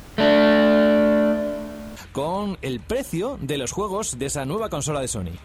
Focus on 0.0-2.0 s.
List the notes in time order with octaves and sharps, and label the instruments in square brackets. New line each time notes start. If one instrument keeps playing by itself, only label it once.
[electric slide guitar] A3 D4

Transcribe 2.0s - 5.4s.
con el precio de los juegos de esa nueva consola de Sony.